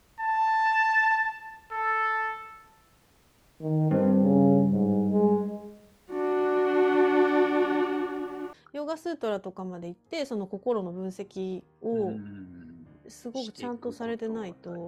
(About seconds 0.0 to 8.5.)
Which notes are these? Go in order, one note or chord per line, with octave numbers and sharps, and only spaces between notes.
A5
A4
D#3
G2 C4
C#3
G#2
G#3
D4 F#4